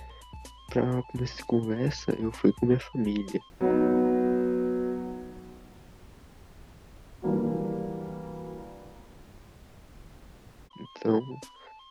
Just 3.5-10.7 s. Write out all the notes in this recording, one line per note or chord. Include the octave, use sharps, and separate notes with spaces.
F#3 B3 D#4
E3 G3 A#3 D4 F#4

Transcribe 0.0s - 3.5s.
Pra começar de conversa, eu fui com minha família.